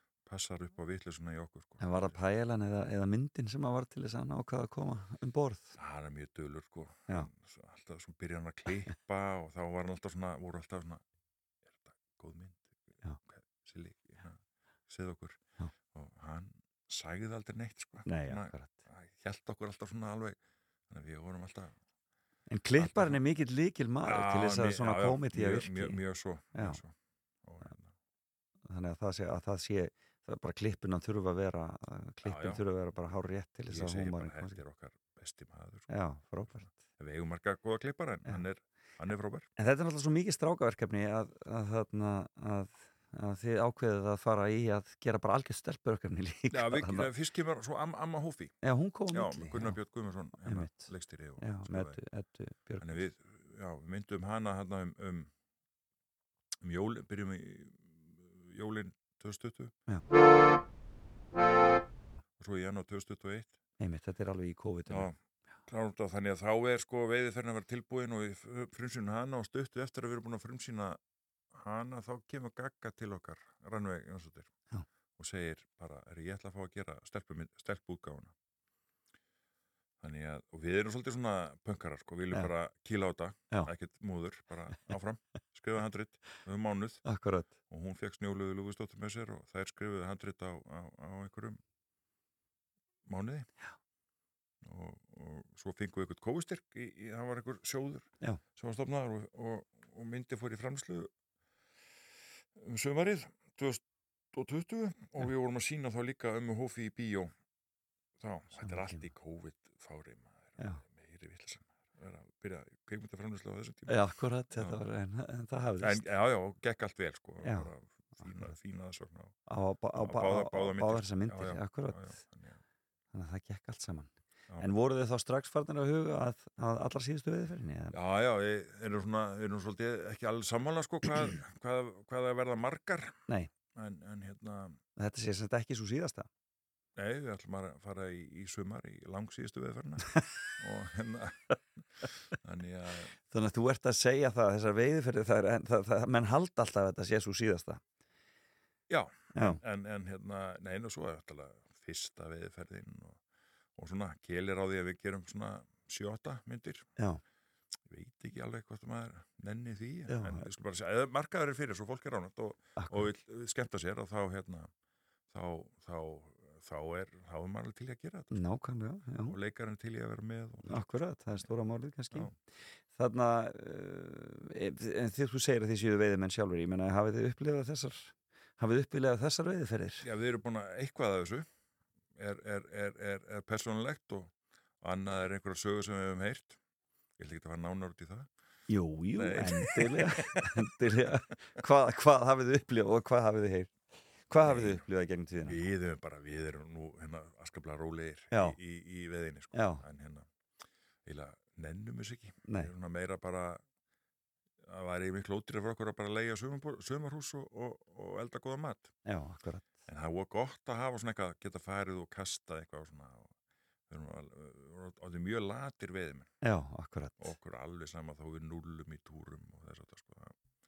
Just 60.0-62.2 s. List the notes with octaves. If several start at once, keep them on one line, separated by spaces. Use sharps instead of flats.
D3 F3 A#3 F4 A4
A#2 F3 C4 F4 A4